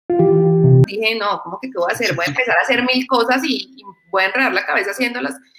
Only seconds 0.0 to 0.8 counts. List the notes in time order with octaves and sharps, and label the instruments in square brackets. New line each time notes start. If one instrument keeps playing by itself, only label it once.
[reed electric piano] F4
E3 G4
C3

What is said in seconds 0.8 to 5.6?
Dije, no, ¿cómo que qué voy a hacer? Voy a empezar a hacer mil cosas y, voy a enredar la cabeza haciéndolas